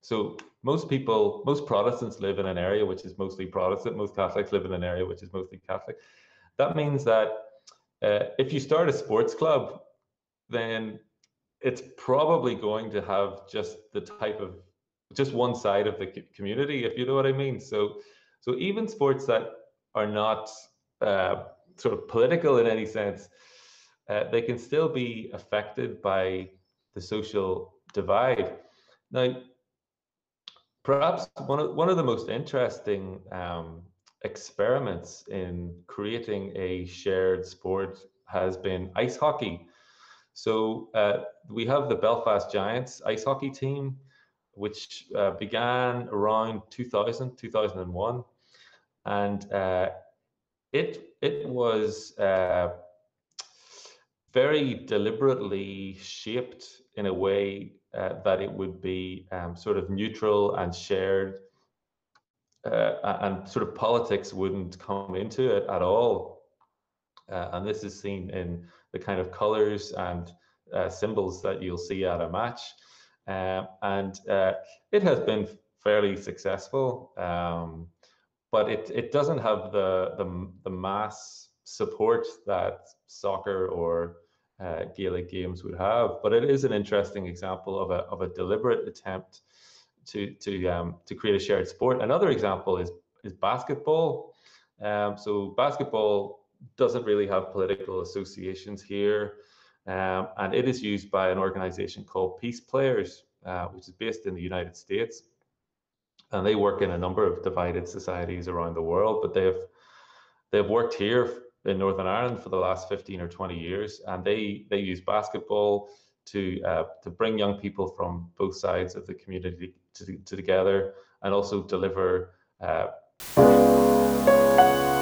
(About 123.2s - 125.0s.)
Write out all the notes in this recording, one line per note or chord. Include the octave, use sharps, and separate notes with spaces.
C#2 C#3 G#3 B3 D5
C#5
F#5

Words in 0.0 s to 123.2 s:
So most people, most Protestants live in an area which is mostly Protestant. Most Catholics live in an area which is mostly Catholic. That means that uh, if you start a sports club, then it's probably going to have just the type of just one side of the community, if you know what I mean. So, so even sports that are not uh, sort of political in any sense, uh, they can still be affected by the social divide. Now, perhaps one of one of the most interesting um, experiments in creating a shared sport has been ice hockey. So uh, we have the Belfast Giants ice hockey team, which uh, began around 2000, 2001. And uh, it, it was uh, very deliberately shaped in a way uh, that it would be um, sort of neutral and shared uh, and sort of politics wouldn't come into it at all uh, and this is seen in the kind of colors and uh, symbols that you'll see at a match. Um, and uh, it has been fairly successful, um, but it, it doesn't have the, the, the mass support that soccer or uh, Gaelic games would have. But it is an interesting example of a, of a deliberate attempt to, to, um, to create a shared sport. Another example is, is basketball. Um, so basketball doesn't really have political associations here. Um, and it is used by an organization called Peace Players, uh, which is based in the United States. And they work in a number of divided societies around the world, but they've they've worked here in Northern Ireland for the last 15 or 20 years, and they they use basketball to uh, to bring young people from both sides of the community to, to together, and also deliver uh,